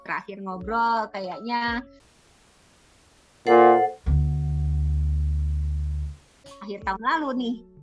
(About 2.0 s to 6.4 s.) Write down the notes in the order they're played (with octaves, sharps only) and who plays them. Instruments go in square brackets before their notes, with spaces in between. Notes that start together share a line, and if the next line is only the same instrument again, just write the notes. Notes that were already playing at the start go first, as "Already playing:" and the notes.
[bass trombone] A#2 [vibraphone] A4 C5 F#5
[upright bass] D2 B3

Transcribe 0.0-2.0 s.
Terakhir ngobrol kayaknya